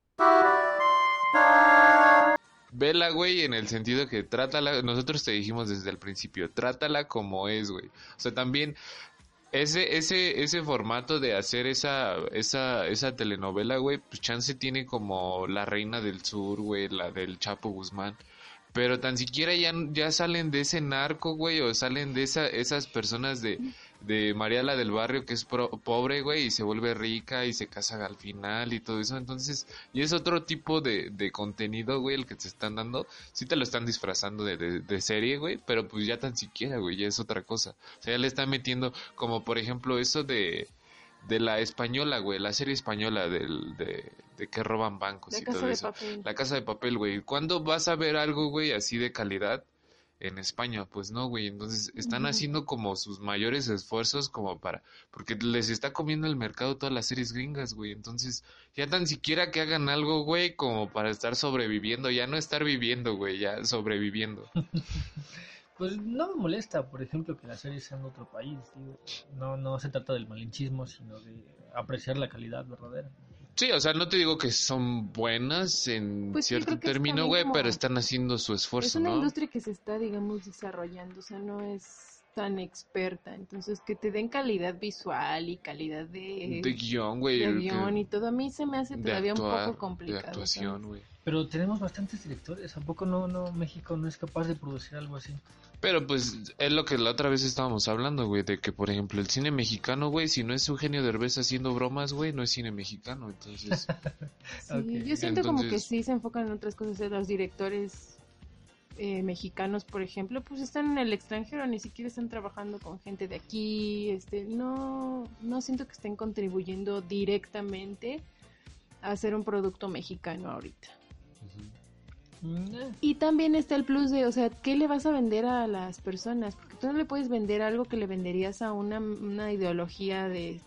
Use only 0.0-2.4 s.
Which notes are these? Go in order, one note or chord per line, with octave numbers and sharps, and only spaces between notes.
E4 F#4 G4 E5
D5
C6
D4 D#4 C#5 F5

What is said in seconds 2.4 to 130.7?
vela, güey, en el sentido que trátala, nosotros te dijimos desde el principio, trátala como es, güey. O sea, también ese, ese, ese formato de hacer esa, esa, esa telenovela, güey, pues chance tiene como La Reina del Sur, güey, la del Chapo Guzmán. Pero tan siquiera ya, ya salen de ese narco, güey, o salen de esa, esas personas de, de María la del barrio que es pro- pobre, güey, y se vuelve rica y se casa al final y todo eso. Entonces, y es otro tipo de, de contenido, güey, el que te están dando. Sí te lo están disfrazando de, de, de serie, güey, pero pues ya tan siquiera, güey, ya es otra cosa. O sea, ya le están metiendo como, por ejemplo, eso de, de la española, güey, la serie española del, de, de que roban bancos La y casa todo de eso. papel. La casa de papel, güey. ¿Cuándo vas a ver algo, güey, así de calidad en España? Pues no, güey. Entonces están haciendo como sus mayores esfuerzos como para... Porque les está comiendo el mercado todas las series gringas, güey. Entonces ya tan siquiera que hagan algo, güey, como para estar sobreviviendo. Ya no estar viviendo, güey, ya sobreviviendo. Pues no me molesta, por ejemplo, que la serie sea en otro país. Digo. No, no se trata del malinchismo, sino de apreciar la calidad verdadera. Sí, o sea, no te digo que son buenas en Pues cierto es término, güey, pero están haciendo su Es esfuerzo, una ¿no? industria que se está, digamos, desarrollando, o sea, no es tan experta. Entonces, que te den calidad visual y calidad de, De guion, güey. de guion que- y todo, a mí se me hace de todavía actuar, un poco De complicado. actuación, ¿sabes? güey. Pero tenemos bastantes directores. ¿A poco no, no México no es capaz de producir algo así? Pero pues es lo que la otra vez estábamos hablando, güey, de que por ejemplo el cine mexicano, güey, si no es Eugenio Derbez haciendo bromas, güey, no es cine mexicano, entonces Sí, yo siento como que sí se enfocan en otras cosas, sea, los directores eh, mexicanos, por ejemplo, pues están en el extranjero, ni siquiera están trabajando con gente de aquí, este, no, no siento que estén contribuyendo directamente a hacer un producto mexicano ahorita. Mm, eh, Y también está el plus de, o sea, ¿qué le vas a vender a las personas? Porque tú no le puedes vender algo que le venderías a una, una ideología de,